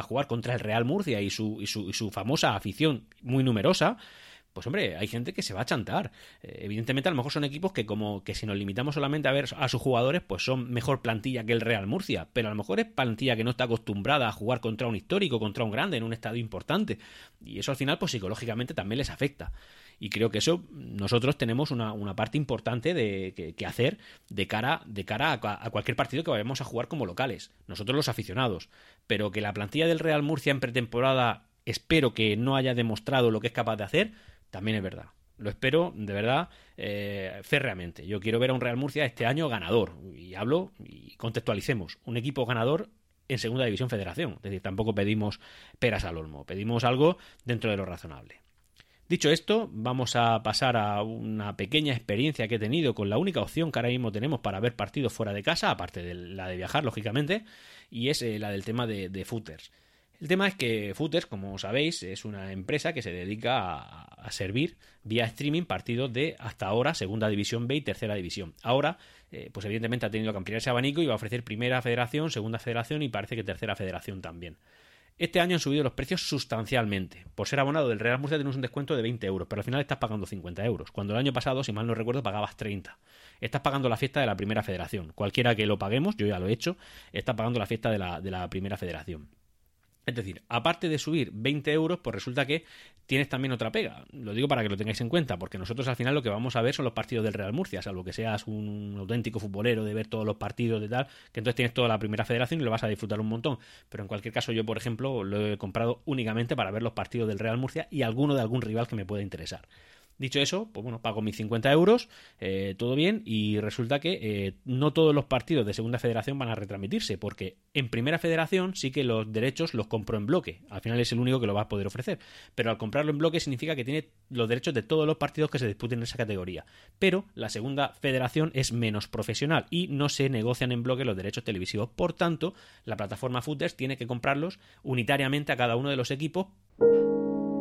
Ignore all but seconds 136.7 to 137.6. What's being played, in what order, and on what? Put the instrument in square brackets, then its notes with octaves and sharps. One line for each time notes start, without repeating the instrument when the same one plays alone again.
[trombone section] D#3 G#3 C#4 [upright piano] A#4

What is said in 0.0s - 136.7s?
jugar contra el Real Murcia y su, y su, y su famosa afición muy numerosa pues hombre, hay gente que se va a chantar. Eh, evidentemente, a lo mejor son equipos que como que si nos limitamos solamente a ver a sus jugadores, pues son mejor plantilla que el Real Murcia, pero a lo mejor es plantilla que no está acostumbrada a jugar contra un histórico, contra un grande, en un estadio importante. Y eso al final, pues psicológicamente también les afecta. Y creo que eso nosotros tenemos una, parte importante de que, hacer de cara, de cara a, cualquier partido que vayamos a jugar como locales. Nosotros los aficionados. Pero que la plantilla del Real Murcia en pretemporada espero que no haya demostrado lo que es capaz de hacer también es verdad. Lo espero, de verdad, eh, férreamente. Yo quiero ver a un Real Murcia este año ganador. Y hablo y contextualicemos. Un equipo ganador en Segunda División Federación. Es decir, tampoco pedimos peras al olmo. Pedimos algo dentro de lo razonable. Dicho esto, vamos a pasar a una pequeña experiencia que he tenido con la única opción que ahora mismo tenemos para ver partidos fuera de casa, aparte de la de viajar, lógicamente, y es eh, la del tema de, de footers. El tema es que Footers, como sabéis, es una empresa que se dedica a, servir vía streaming partidos de hasta ahora Segunda División B y Tercera División. Ahora, eh, pues evidentemente ha tenido que ampliar ese abanico y va a ofrecer Primera Federación, Segunda Federación y parece que Tercera Federación también. Este año han subido los precios sustancialmente. Por ser abonado del Real Murcia tenemos un descuento de 20 euros, pero al final estás pagando 50 euros. Cuando el año pasado, si mal no recuerdo, pagabas 30. Estás pagando la fiesta de la Primera Federación. Cualquiera que lo paguemos, yo ya lo he hecho, está pagando la fiesta de la, de la Primera Federación. Es decir, aparte de subir 20 euros, pues resulta que tienes también otra pega. Lo digo para que lo tengáis en cuenta, porque nosotros al final lo que vamos a ver son los partidos del Real Murcia, salvo que seas un auténtico futbolero de ver todos los partidos de tal, que entonces tienes toda la primera federación y lo vas a disfrutar un montón. Pero en cualquier caso, yo, por ejemplo, lo he comprado únicamente para ver los partidos del Real Murcia y alguno de algún rival que me pueda interesar. Dicho eso, pues bueno, pago mis 50 euros, eh, todo bien, y resulta que eh, no todos los partidos de Segunda Federación van a retransmitirse, porque en Primera Federación sí que los derechos los compro en bloque, al final es el único que lo va a poder ofrecer, pero al comprarlo en bloque significa que tiene los derechos de todos los partidos que se disputen en esa categoría, pero la Segunda Federación es menos profesional y no se negocian en bloque los derechos televisivos, por tanto, la plataforma Footers tiene que comprarlos unitariamente a cada uno de los equipos